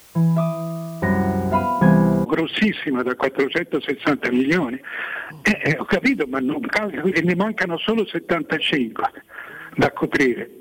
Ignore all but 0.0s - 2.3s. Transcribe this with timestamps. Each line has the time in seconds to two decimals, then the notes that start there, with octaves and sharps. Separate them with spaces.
0.15 E3
0.36 E5 D6 D#6
1.02 C2 F#2 F#5 A#6
1.51 B3 E5 F5 B5 F6 D#7
1.81 C2 E3 B3 G#5 G#6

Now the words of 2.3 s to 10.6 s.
grossissima da 460 milioni, Eh, eh, ho capito, ma non- ne mancano solo 75 da coprire.